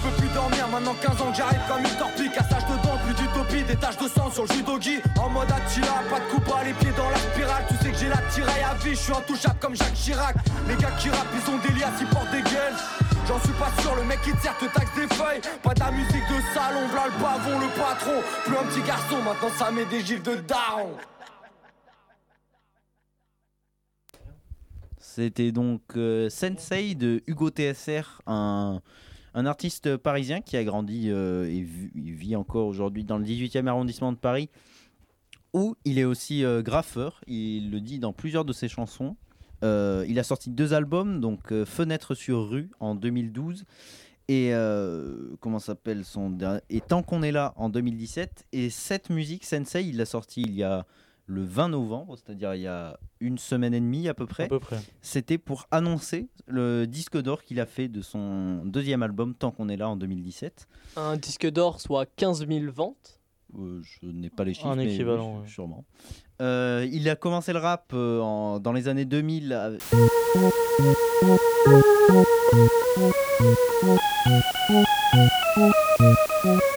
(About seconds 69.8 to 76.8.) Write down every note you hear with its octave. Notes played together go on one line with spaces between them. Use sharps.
A#2 A#4
F#3
C#3
F#3
C#3 G#4
F#3 A#4
B4
A#2 A#4
B4
F#3
C#5
A#2 B4
A#4
F#3
G#5
B2 F#5
F#5
G#3
G#5
B2 F#5
E5
G#3
D#5
A#2 D#5
D#5
F#3
C#5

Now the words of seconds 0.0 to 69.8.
peux plus dormir, maintenant 15 ans que j'arrive comme une torpille. Cassage de dents, plus d'utopie, des taches de sang sur le judogi. En mode Attila, pas de coupe les pieds dans la spirale. Tu sais que j'ai la tiraille à vie, je suis intouchable comme Jacques Chirac. Les gars qui rappent, ils ont des liasses, ils portent des gueules. J'en suis pas sûr, le mec qui sert te taxe des feuilles. Pas de la musique de salon, v'là le pavon, le patron. Plus un petit garçon, maintenant ça met des gifs de daron C'était donc euh, Sensei de Hugo TSR, un, artiste parisien qui a grandi euh, et vit encore aujourd'hui dans le 18e arrondissement de Paris, où il est aussi euh, graffeur. Il le dit dans plusieurs de ses chansons. Il a sorti deux albums, donc Fenêtre sur rue en 2012 et comment s'appelle son et Tant qu'on est là en 2017 et cette musique Sensei il l'a sorti il y a le 20 novembre, c'est-à-dire il y a une semaine et demie à peu près. C'était pour annoncer le disque d'or qu'il a fait de son deuxième album Tant qu'on est là en 2017. un disque d'or, soit 15 000 ventes. Euh, je n'ai pas les chiffres, Un mais équivalent, oui, ouais. sûrement. Euh, il a commencé le rap euh, en- dans les années 2000 euh,